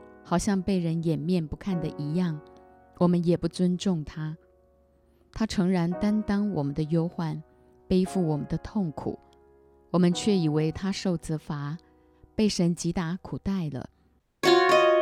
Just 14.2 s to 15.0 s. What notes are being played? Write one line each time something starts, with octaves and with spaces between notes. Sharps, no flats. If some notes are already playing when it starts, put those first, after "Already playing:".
F4 F#4 C#5
C#5 D#5